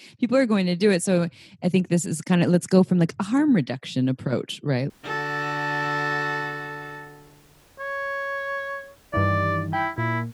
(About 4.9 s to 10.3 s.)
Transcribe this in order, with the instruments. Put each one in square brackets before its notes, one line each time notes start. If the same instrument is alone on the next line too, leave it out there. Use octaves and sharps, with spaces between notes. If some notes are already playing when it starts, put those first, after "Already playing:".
[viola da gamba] D3 F#4 A4
[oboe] C#5
[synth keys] G2 D#3 E3 [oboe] D5
[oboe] E4 [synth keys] G5
[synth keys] A#2 [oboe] E4